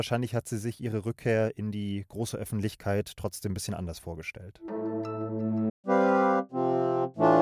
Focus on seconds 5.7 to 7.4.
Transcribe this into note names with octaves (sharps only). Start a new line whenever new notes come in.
G3 C4 G4 B4 F5
C3 F3 C4
A2 E3 A3 D4 F4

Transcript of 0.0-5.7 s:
wahrscheinlich hat sie sich ihre Rückkehr in die große Öffentlichkeit trotzdem ein bisschen anders vorgestellt.